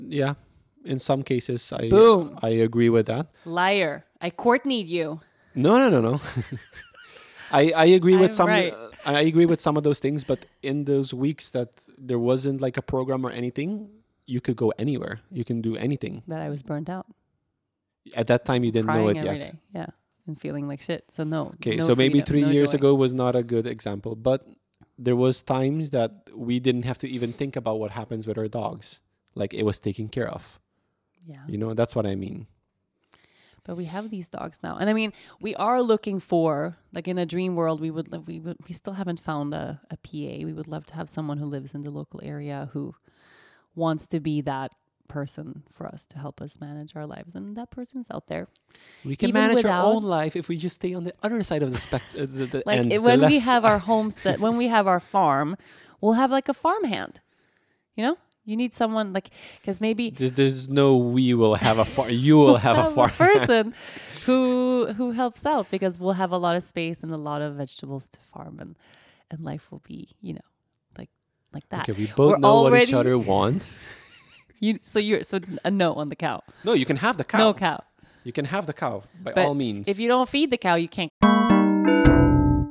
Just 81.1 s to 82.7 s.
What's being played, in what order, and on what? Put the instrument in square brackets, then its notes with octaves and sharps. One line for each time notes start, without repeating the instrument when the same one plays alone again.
[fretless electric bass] G#3 [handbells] A#3 B5 C#6
[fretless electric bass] G3 [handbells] D#4
[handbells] D4 E4 B4
[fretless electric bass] F1 B1 C3 [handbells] D4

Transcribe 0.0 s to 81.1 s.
yeah, in some cases I Boom. I agree with that. Liar. I court need you. No, no, no, no. I I agree with I'm some. right. uh, I agree with some of those things, but in those weeks that there wasn't like a program or anything, you could go anywhere. You can do anything. That I was burnt out. At that time, you didn't know it yet. day. Yeah. And feeling like shit. So no. Okay, no so maybe freedom, three no years joy. ago was not a good example, but there was times that we didn't have to even think about what happens with our dogs. Like it was taken care of. Yeah. You know, that's what I mean. But we have these dogs now, and I mean, we are looking for like in a dream world. We would we would we still haven't found a, a PA. We would love to have someone who lives in the local area who wants to be that person for us to help us manage our lives, and that person's out there. We can Even manage without- our own life if we just stay on the other side of the spec. Uh, Like end, it- when we have our homestead, when we have our farm, we'll have like a farmhand. You know, you need someone like because maybe There- There's no we will have a farm. You will have have a farm. person who who helps out because we'll have a lot of space and a lot of vegetables to farm and and life will be you know like that. Okay, we both We're know what each other want. You so you're so it's a no on the cow. No, you can have the cow. No cow. You can have the cow by But all means. If you don't feed the cow, you can't